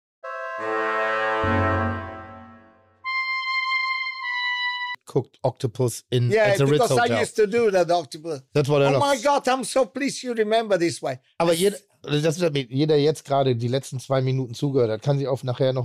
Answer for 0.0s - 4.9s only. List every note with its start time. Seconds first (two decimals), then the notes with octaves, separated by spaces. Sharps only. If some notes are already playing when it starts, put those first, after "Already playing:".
0.24 C5 C#5 E5
0.60 A2
1.43 F#2 A#3
3.04 C6
4.21 B5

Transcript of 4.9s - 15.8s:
cooked octopus in yeah, at the Ritz because I used to do that octopus. That's what I Oh my God, I'm so pleased you remember this way. Aber jeder, das jeder jetzt gerade die letzten zwei Minuten zugehört hat, kann sich auf nachher noch